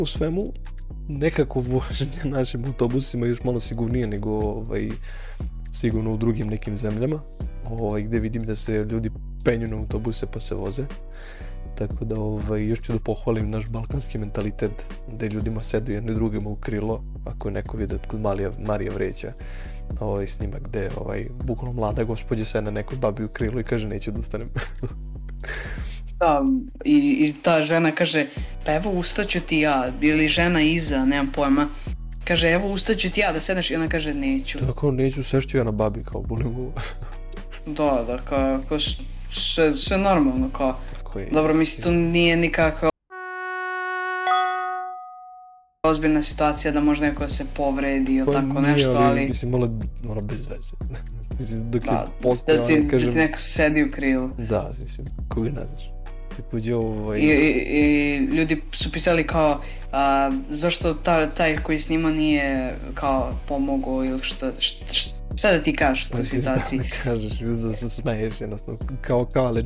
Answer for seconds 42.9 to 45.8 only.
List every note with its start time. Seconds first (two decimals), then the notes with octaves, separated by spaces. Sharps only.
43.12 F#4
44.27 F#5 D#6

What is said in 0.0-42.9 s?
u svemu nekako voženje našim autobusima još malo sigurnije nego ovaj, sigurno u drugim nekim zemljama ovaj, gde vidim da se ljudi penju na autobuse pa se voze tako da ovaj, još ću da pohvalim naš balkanski mentalitet da ljudima sedu jedni drugima u krilo ako je neko vidio kod Marija, Marija Vreća ovaj snimak gde ovaj, bukvalno mlada gospođa se na nekoj babi u krilo i kaže neću da ustanem. Da, i, i ta žena kaže, pa evo ustaću ti ja, ili žena iza, nemam pojma, kaže evo ustaću ti ja da sedneš i ona kaže neću. Kao neću, sešću ja na babi, kao bulim Da, da, kao, kao sve, sve normalno, kao, tako je, dobro, mislim, tu nije nikakva